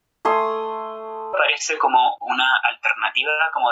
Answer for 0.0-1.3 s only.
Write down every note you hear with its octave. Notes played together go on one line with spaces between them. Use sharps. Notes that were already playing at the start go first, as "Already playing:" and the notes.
A3 G#5 C6 D#6